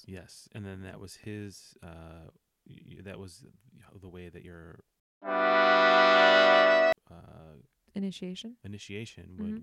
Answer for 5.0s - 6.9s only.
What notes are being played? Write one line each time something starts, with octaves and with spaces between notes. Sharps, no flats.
G3 B3 D4 F#4 E5